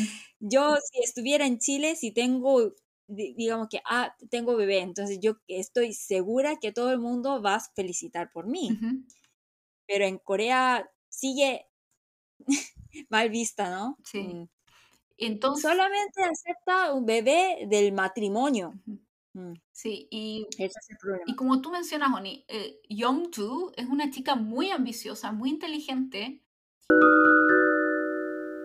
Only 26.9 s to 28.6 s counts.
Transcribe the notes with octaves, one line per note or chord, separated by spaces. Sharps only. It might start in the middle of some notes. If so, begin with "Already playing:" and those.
Already playing: D#4 F#4 B4 D5 E6 F#6
D#6 F6
E6 F#6
D#4 F#4 B4 D5 G6 A6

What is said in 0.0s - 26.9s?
Yo si estuviera en Chile, si tengo, digamos que, ah, tengo bebé, entonces yo estoy segura que todo el mundo va a felicitar por mí. Pero en Corea sigue mal vista, ¿no? Sí. Mm. Entonces, Solamente acepta un bebé del matrimonio. Mm. Sí, y, y como tú mencionas, Oni, eh, Young-ju es una chica muy ambiciosa, muy inteligente,